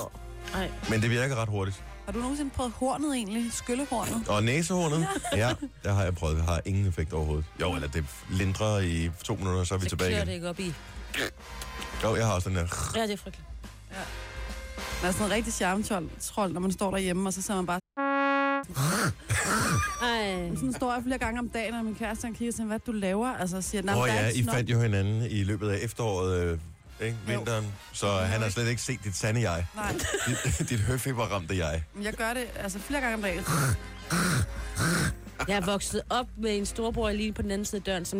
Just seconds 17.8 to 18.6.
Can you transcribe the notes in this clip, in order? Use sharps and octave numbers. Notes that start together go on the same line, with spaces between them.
C#4